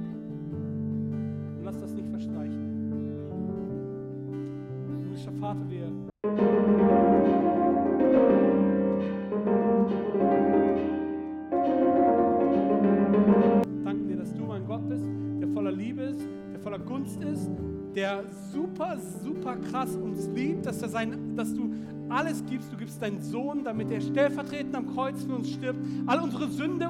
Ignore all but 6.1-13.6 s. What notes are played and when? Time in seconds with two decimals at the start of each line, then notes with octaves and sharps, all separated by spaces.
6.24 G#3
6.39 G3 A#3
6.53 G#3
6.68 G3
6.78 G3 A#3
6.90 C#4 F4
7.01 C#4 F4
7.12 D#4 G4
7.27 C#4 F4
7.41 C#4 F4
7.55 C#4 F4
7.70 C#4 F4
7.85 D#4 G4
8.00 C4 D#4
8.14 A#3 C#4
8.30 G3
9.32 G#3
9.47 G3 A#3
9.62 G3 A#3
9.91 G3
10.05 G#3
10.14 G4
10.20 C#4 F4
10.31 D#4 G4
10.53 D#4 G4
11.52 C#4 F4
11.67 C4 D#4
11.82 C#4 F4
11.96 C#4 F4
12.07 A#3 C#4
12.18 C#4 F4
12.40 C#4 F4
12.55 G3
12.69 G#3
12.84 G3
12.99 G3
13.14 G#3
13.27 G3 A#3
13.43 A#3 C#4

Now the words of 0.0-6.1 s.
Und lass das nicht verstreichen. Himmlischer Vater, wir